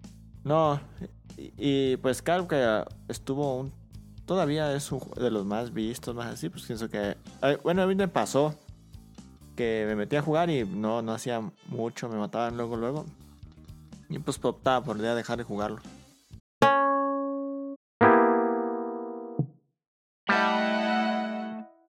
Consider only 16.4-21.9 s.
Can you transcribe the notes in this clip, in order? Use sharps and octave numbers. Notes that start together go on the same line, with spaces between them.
C#4
A#3 B3 E4 G4 G#5
G3 A3 E4 D#5 F#5 A5